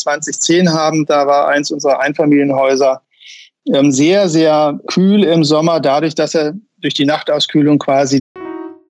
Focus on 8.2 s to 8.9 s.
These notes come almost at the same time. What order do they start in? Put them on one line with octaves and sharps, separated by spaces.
F#4 E4 D#4